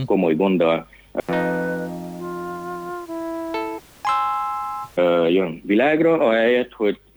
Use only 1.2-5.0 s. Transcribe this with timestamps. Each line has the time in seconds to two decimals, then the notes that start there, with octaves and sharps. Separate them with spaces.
1.29 F2 D#4 B4
2.18 F4
3.07 E4
3.54 A4
4.05 G#5 C6 E6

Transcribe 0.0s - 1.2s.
komoly gonddal